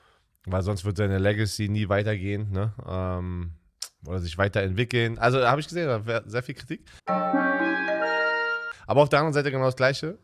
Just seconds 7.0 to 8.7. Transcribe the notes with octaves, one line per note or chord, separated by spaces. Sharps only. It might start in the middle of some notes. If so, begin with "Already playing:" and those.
F#3 A4 D#5 G5
C#4 G4
E4 G#5
D#5
A#4 F6